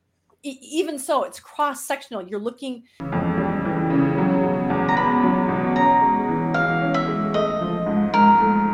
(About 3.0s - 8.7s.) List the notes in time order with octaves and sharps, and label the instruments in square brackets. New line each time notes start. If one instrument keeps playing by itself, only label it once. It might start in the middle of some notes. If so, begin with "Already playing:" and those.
Already playing: [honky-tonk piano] C#3 E3
F2
G3
E3
C#3
F#3
B2
E2
[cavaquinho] A#5
[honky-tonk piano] B3 [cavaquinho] B5
[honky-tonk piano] F#3
B2
[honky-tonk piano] C#4 [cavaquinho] A#5
[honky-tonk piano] G#3
E3
[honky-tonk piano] E3 [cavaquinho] F5
[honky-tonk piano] C#4
[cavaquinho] E5
[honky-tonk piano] G#3
[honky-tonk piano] A3 [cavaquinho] D#5
[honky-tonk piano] F3
G#2
[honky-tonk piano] G#2 [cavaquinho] A#4
[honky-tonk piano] A3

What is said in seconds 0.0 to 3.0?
even so, it's cross sectional. You're looking,